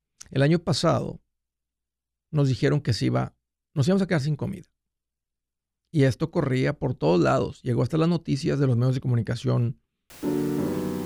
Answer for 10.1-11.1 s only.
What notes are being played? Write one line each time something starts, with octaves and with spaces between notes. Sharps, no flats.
D3 F#3 A#3 D4
F#2 D#3 G3 B3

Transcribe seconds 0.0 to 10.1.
El año pasado nos dijeron que se iba, nos íbamos a quedar sin comida. Y esto corría por todos lados. Llegó hasta las noticias de los medios de comunicación,